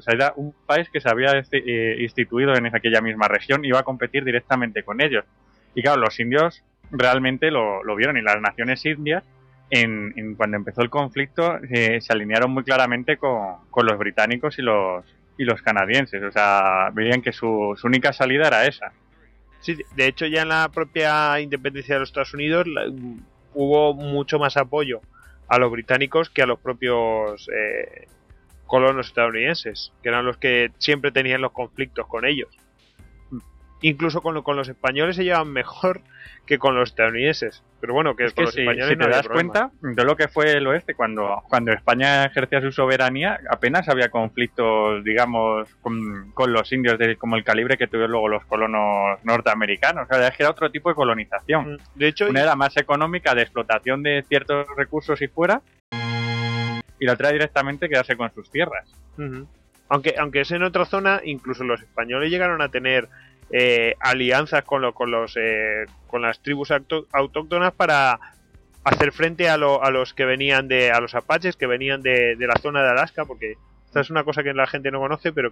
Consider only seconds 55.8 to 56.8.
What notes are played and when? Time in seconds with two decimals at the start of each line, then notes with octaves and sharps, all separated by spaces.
55.92 A#2 G#5 C6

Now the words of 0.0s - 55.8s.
O sea, era un país que se había eh, instituido en aquella misma región y iba a competir directamente con ellos. Y claro, los indios realmente lo, vieron y las naciones indias, en, cuando empezó el conflicto, eh, se alinearon muy claramente con, los británicos y los, y los canadienses. O sea, veían que su única salida era esa. Sí, de hecho ya en la propia independencia de los Estados Unidos hubo mucho más apoyo a los británicos que a los propios eh, colonos estadounidenses, que eran los que siempre tenían los conflictos con ellos. Incluso con, con los españoles se llevan mejor que con los estadounidenses. Pero bueno, que, es que si, te das cuenta de lo que fue el oeste, cuando, cuando España ejercía su soberanía, apenas había conflictos, digamos, con, los indios de como el calibre que tuvieron luego los colonos norteamericanos. O sea, era otro tipo de colonización. Mm, de hecho, una era más económica de explotación de ciertos recursos y fuera,